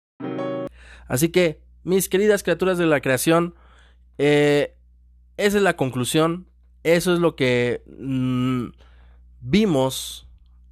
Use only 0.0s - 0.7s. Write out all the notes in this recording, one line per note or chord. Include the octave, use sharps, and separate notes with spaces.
C3 D#3 F#3
C#5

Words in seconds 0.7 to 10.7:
Así que, mis queridas criaturas de la creación, eh, esa es la conclusión, eso es lo que mm, vimos